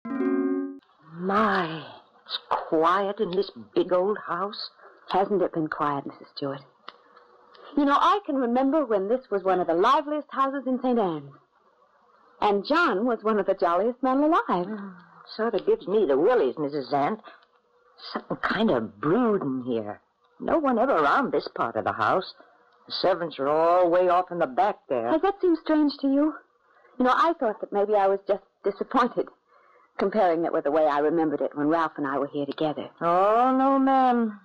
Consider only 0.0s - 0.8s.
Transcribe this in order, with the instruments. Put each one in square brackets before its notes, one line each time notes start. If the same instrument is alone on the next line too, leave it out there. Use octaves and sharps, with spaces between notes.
[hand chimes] A#3
C#4
C4
F#4
C#4